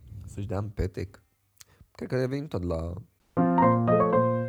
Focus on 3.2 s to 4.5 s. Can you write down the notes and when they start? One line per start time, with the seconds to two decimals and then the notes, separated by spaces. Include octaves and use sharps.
3.37 F3 C4 F4
3.58 A#5
3.62 A#2 C5 C6
3.87 F3 D#5 D#6
3.92 A3
4.00 C#5 C#6
4.13 A#2 C5 C6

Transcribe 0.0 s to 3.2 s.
Să-și dea în petec? Cred că revenim tot la...